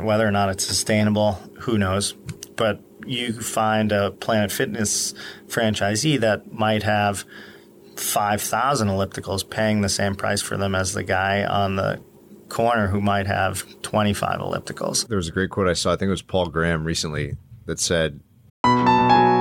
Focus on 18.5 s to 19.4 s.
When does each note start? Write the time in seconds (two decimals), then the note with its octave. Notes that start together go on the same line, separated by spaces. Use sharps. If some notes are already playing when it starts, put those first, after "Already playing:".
18.64 B2 B5
18.81 F#3
18.86 A5
18.98 B2
19.10 G#5
19.15 F#3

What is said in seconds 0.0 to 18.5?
Whether or not it's sustainable, who knows? But you find a Planet Fitness franchisee that might have 5,000 ellipticals paying the same price for them as the guy on the corner who might have 25 ellipticals. There was a great quote I saw, I think it was Paul Graham recently, that said,